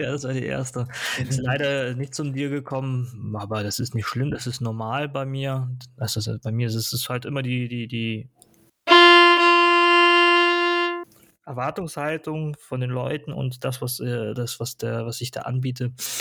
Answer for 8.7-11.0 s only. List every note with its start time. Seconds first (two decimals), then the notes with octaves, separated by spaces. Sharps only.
8.88 F4
9.39 F4